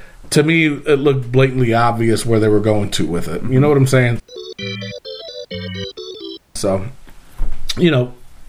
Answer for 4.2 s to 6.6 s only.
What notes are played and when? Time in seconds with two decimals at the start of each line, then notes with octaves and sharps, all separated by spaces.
4.28 B4
4.36 F#4 A4
4.59 A2 G3 G4 B4
4.82 B4 D5
5.05 A4 C5
5.19 E5
5.28 B4 D5
5.51 G2 F#3 A4 C5
5.75 G4 B4
5.97 F#4 A4
6.15 A4
6.20 E4 G4